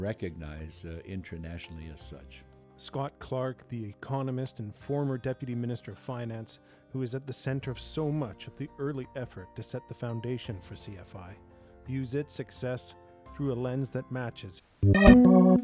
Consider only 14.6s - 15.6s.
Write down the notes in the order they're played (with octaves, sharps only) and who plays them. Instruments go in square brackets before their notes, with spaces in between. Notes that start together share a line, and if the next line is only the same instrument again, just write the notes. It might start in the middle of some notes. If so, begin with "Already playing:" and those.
[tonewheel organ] G2
G3 D#5
[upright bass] B3
[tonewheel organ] F#3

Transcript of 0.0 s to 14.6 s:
recognized uh, internationally as such. Scott Clark, the economist and former Deputy Minister of Finance, who is at the center of so much of the early effort to set the foundation for CFI, views its success through a lens that matches